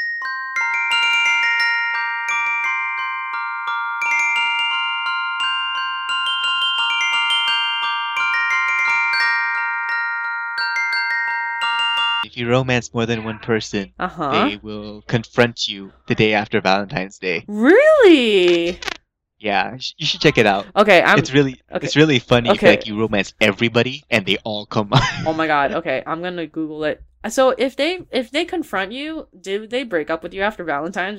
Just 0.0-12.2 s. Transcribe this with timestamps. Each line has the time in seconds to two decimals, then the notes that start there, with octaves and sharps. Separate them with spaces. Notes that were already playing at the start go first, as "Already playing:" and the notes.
Already playing: A#6
0.22 C6 G6
0.56 A#5 F6 C7
0.74 D7
0.91 A#5 F6 F7
1.03 D7
1.13 D7
1.26 A#5 F6 C7
1.43 A#6
1.60 A#5 F6 A#6
1.94 A#5 D6 G6
2.29 A#5 D6 G6 D7
2.47 D7
2.64 C6 G6 C7
2.98 C6 G6
3.33 A#5 D6 F6
3.67 A#5 D6 F6
4.02 A#5 F6 D7
4.11 C7
4.19 D7
4.36 A#5 F6 F7
4.59 F7
4.71 C6 F6
5.06 C6 F6
5.40 C6 G6 F7
5.75 C6 G6
6.09 C6 F6 F7
6.26 G7
6.43 C6 F6 F7
6.62 G7
6.78 A#5 D6 F6 F7
6.90 D7
7.01 C7
7.12 A#5 D6 F6 F7
7.30 G7
7.47 A#5 D6 G6 F7
7.82 A#5 D6 G6
8.16 C6 F6 D7
8.34 A#6
8.51 C6 F6 C7
8.68 D7
8.79 C7
8.85 A#5 D6 F6 D7
9.13 G6
9.20 A#5 D6 F6 A#6
9.55 A#5 F6
9.89 A#5 F6 A#6
10.24 A#5 F6
10.58 A#5 F6 G6
10.76 C7
10.93 A#5 G6
11.11 A#6
11.28 A#5 G6
11.61 A#5 D6 F6 F7
11.79 F7
11.97 A#5 D6 F6 F7